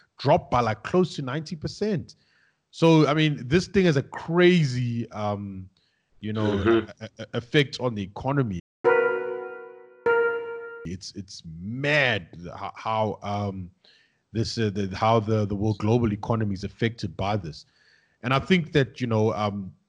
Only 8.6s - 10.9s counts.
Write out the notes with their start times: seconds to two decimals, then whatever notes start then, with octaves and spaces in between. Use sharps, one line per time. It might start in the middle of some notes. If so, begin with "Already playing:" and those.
8.84 F#4 A#4 B4
10.06 A#4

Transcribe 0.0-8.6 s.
dropped by like close to 90%. So, I mean, this thing has a crazy, um, you know, Mhm. a- a- effect on the economy.